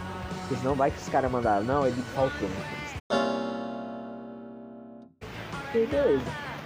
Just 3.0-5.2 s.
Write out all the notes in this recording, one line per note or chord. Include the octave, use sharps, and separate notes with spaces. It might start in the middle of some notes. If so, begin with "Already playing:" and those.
C2 A#2 C#4 F4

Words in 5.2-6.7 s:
E beleza.